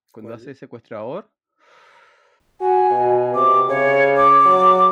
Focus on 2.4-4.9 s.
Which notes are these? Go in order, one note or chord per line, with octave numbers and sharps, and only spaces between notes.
F#4 G#5
B2
C3 D6
C#3 C#5
D6
F#3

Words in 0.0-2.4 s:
Cuando ¿Cuál? hace de secuestrador,